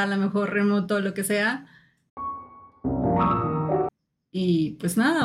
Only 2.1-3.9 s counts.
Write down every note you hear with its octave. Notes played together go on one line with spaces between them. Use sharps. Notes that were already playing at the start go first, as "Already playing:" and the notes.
C#6
C2 F#2
G2 A#2 F3
A#5 C#6 D#6 E6
D#3
F#4 G4 D5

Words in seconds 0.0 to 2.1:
a lo mejor remoto, lo que sea.